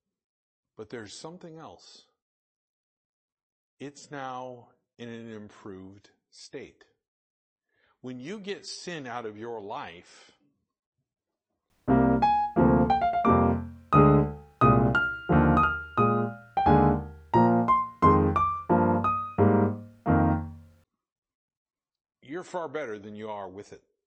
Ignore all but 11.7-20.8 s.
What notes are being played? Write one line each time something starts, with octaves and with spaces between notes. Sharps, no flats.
C2 C3 G3 A#3
G#5
D2 C3 F3 A#3
G5
F5
F5
F2 C3 G3 A#3 D6
D2 D3 G#3 D#6
C2 A#2 G#3 D#6
F6
D#2 D3 F3
D#6
F6
A#2 G#3 D#6
G5
D#2 D3 G#3 G#5
A#2 F3 A#3 A#5
C6
F2 D#3 G#3 C6
D6
G2 F3 A#3
D#6
G#2 G3 A#3
F2 D#3 A#3